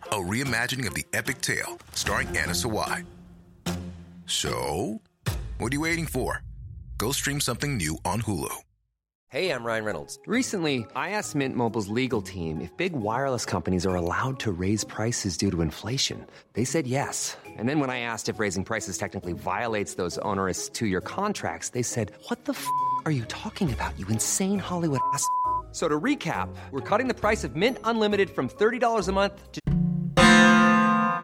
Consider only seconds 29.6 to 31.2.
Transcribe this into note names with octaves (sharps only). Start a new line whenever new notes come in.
D3 F3
D#3 F3 A3 B3 C4